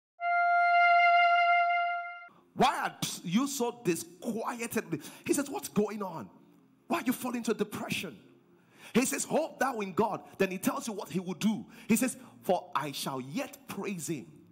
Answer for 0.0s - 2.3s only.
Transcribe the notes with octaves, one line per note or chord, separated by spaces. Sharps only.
F5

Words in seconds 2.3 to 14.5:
Why are you so disquieted? He says, What's going on? Why you falling into depression? He says, Hope thou in God. Then he tells you what he will do. He says, For I shall yet praise him